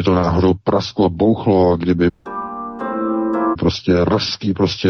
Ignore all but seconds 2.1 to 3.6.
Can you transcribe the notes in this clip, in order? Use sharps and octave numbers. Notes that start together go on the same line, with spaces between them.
A#2 G3 D4 G4
A2 G3 C4
F3 A#3 E4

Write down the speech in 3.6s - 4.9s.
prostě ruský prostě